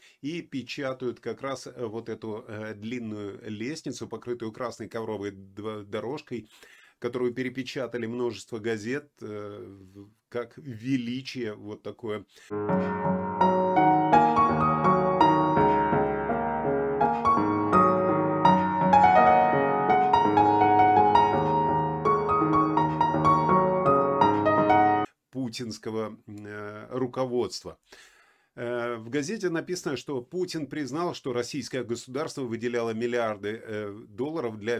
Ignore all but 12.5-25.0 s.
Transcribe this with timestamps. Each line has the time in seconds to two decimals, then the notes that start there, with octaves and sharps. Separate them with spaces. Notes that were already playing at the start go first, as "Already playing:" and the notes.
Already playing: G#2 G#3
12.69 F#2
13.05 F#2
13.41 F#3 A#5
13.76 D#3 F#5
14.12 A#3 G#5
14.36 C#6
14.49 D#2
14.61 D#6
14.84 F#3 C#6
15.21 D#3 A#5
15.57 C#2
15.92 C#2
16.29 A#3
16.65 C#3
17.01 A#3 G#5
17.25 C#6
17.37 G#2
17.73 F#3 D#6
18.09 D#3
18.45 F#2 A#5
18.81 F#2
18.93 G#5
19.03 F#5
19.15 A#3 D#5
19.26 F#5
19.53 C#3
19.88 G#3 F#5
20.13 A#5
20.25 G#2
20.37 G#5
20.61 G#2 F#5
20.79 F#5
20.96 G#3 G#5
21.15 A#5
21.33 D#2
21.69 D#2
22.05 G#3 C#6
22.29 D#6
22.41 D#3
22.53 C#6
22.77 D#2 A#5
23.01 A#5
23.14 D#2
23.25 C#6
23.49 F#3 C#6
23.85 C#3 D#6
24.21 G#2 A#5
24.46 D#5
24.58 G#2
24.70 F#5